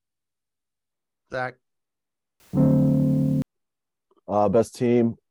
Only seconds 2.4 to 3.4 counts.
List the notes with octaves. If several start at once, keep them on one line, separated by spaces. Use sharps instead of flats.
F2 D3 F#3 A3 C4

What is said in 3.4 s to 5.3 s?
Uh, best team.